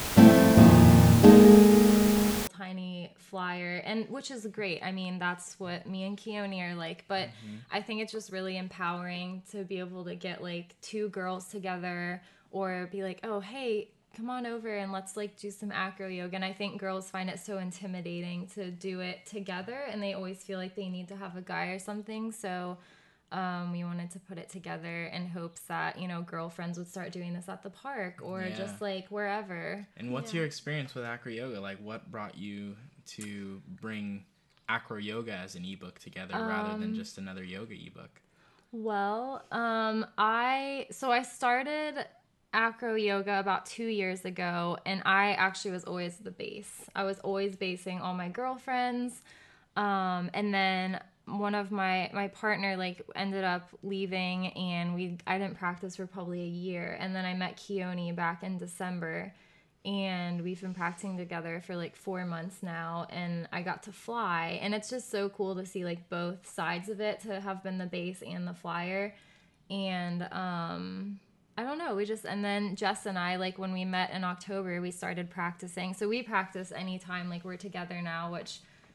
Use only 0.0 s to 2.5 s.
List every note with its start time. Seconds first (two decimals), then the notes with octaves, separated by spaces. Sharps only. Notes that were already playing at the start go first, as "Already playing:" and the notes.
0.16 F3 A3 C4 E4 E5
0.57 F2 A#2 D#3 F3
1.23 G#3 A#3 D#4 A4